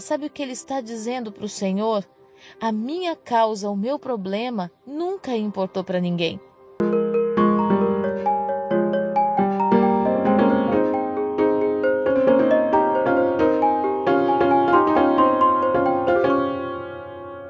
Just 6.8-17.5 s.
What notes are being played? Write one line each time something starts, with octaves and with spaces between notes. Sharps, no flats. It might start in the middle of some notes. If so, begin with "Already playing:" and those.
Already playing: F3 G#3 A#4
A#4
A#4
F3 G#3 C#6
A#5
G3
A#4
C#5
G#5
C#5
F3 G#3 C#5
C#5
G#5
G3 G5
A#5
G3 A#3
G5
C4 D#5
C#4
G#3 C4 G5
A#3 C#4
C5
F4
C4 D#4 G#4
G5
G#4
C4 D#4 G#4
G#4
C5
C#4 C5
C4
A#3 C#4 C5
C4 D#4
D#5
D#4 G4 A#5
C5
C#4 F4
C5
C4 D#4 A#4
G#5
G4
C#4 F4 G4
G#5
C#4 F4
G#5
F4
D#4 G4 C6
D#4
C#4 F4 G5
C4 D#4 C6
C6
C5
C#4 F4
G5
F4 C5
G4
C#4 F4
C#6